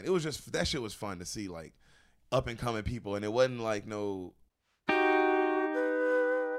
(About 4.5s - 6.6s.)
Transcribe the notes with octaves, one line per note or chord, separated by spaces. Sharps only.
D#4 F#4 G4
B4